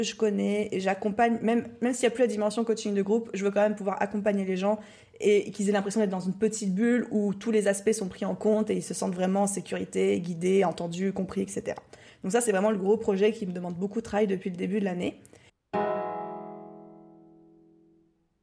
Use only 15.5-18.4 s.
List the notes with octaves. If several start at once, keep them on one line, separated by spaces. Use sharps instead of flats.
E3 F#3 G#3 E4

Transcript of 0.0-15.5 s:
je connais et j'accompagne, même, même s'il n'y a plus la dimension coaching de groupe, je veux quand même pouvoir accompagner les gens et qu'ils aient l'impression d'être dans une petite bulle où tous les aspects sont pris en compte et ils se sentent vraiment en sécurité, guidés, entendus, compris, etc. Donc ça, c'est vraiment le gros projet qui me demande beaucoup de travail depuis le début de l'année.